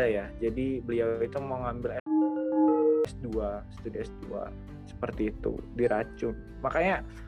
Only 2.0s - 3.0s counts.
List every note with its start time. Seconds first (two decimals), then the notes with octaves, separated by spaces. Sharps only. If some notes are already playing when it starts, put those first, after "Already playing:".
2.06 D#4
2.21 C5
2.36 C5
2.52 D#4
2.68 A#4
2.82 A#4